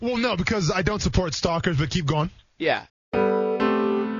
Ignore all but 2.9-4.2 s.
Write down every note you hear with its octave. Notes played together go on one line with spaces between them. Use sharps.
G3 B3 A4
A3 C4 G4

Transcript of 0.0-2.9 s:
Well, no, because I don't support stalkers, but keep going. Yeah.